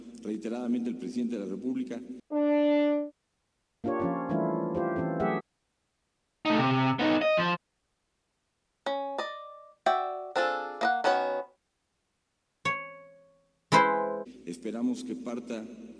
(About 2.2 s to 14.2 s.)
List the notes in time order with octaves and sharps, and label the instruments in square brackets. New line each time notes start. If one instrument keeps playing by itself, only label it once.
[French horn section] D4
[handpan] A#3 D4 F4 G4 C#5
F3 C#4 F4
E3 G3 A3 D4 E4 F4
F4 G4 C5
E3 C4 C#4 A4
F#3 A3 G4 G#4 E5 F#5
[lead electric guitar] A3 D#4
C3
B3 D#4
D#5
F3
[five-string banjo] C#4
D5 D#5
F#4 D5 E5 G5
C4 D4 F4 G#4 A4
A#3 D#5 F#5
D#3 B3 C#4 F#4 C#5
[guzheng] C#5
G#3 E4 B4 C5